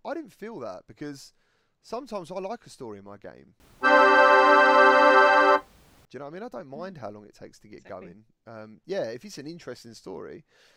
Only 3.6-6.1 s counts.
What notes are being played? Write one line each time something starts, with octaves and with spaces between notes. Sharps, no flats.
C4 D4 G4 C5 E6 G6